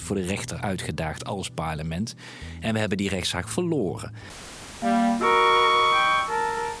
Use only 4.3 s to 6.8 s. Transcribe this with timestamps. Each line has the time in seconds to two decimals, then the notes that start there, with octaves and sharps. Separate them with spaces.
4.82 G3 A#3 F5
5.21 F#4 A#4 D#5 B5 C#6 E6
5.93 G5
6.28 A#4 A5